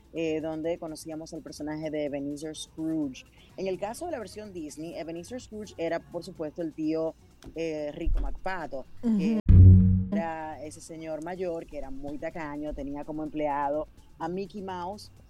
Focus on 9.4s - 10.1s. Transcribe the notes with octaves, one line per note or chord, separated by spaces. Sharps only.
F#2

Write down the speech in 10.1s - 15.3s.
era ese señor mayor que era muy tacaño, tenía como empleado a Mickey Mouse,